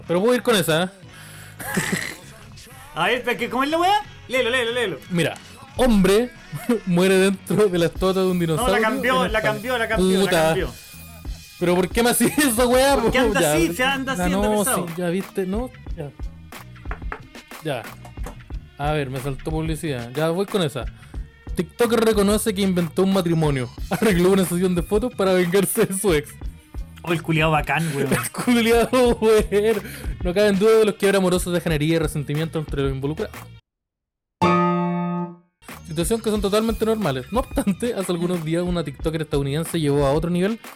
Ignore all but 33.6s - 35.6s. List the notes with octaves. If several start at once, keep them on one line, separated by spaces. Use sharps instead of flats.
F3 F4 D5 A5 C#6 D#6